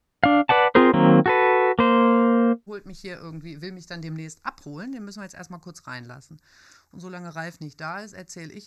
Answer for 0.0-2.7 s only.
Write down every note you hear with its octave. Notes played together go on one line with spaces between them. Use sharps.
D4 F5
B4 D5 F#5 A5
C4 F4 G#4 A#4 C5
D#3 F#3 A#3 C4
F#4 A4 B4
A#3 C5